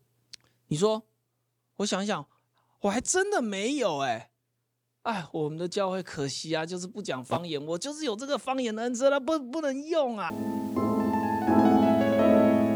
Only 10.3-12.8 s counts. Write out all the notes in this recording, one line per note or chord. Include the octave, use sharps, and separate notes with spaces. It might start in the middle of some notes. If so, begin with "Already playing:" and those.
Already playing: A2 G#3 C4 E4 A4 A5
A2 G#3 C4 E4 A4 C6
A5
A5
G#5
F#5
A2 G#3 C4 E4 A4 G#5
G#5
F#5
E5
C#5
C#5
A2 G#3 C4 E4 A4 D#5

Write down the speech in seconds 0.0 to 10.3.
你说，我想想，我还真的没有哎。哎，我们的教会可惜啊，就是不讲方言。我就是有这个方言的恩赐，那不不能用啊！